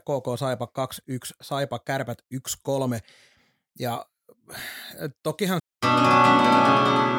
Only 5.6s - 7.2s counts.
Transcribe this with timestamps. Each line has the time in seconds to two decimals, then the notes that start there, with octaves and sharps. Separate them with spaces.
5.82 B2 D4
5.97 C#4
6.04 F#3
6.11 D4
6.24 A3 D4
6.39 E4
6.44 B2
6.52 C#4
6.65 C#3 D4
6.76 D4
6.85 F#3 E4
6.96 D4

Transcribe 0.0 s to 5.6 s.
KK Saipa 2-1, Saipa Kärpät 1-3. Ja tokihan